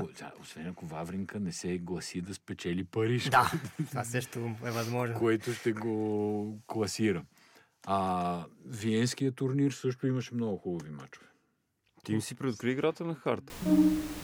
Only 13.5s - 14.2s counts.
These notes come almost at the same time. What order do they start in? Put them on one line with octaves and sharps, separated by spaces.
F#3 D#4 D4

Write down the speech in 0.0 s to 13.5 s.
Ако, да, освен ако Вавринка не се гласи да спечели Париж. Да, това също е възможно. Което ще го класира. А Виенския турнир също имаше много хубави мачове. Ти ми си преоткри играта на Харт.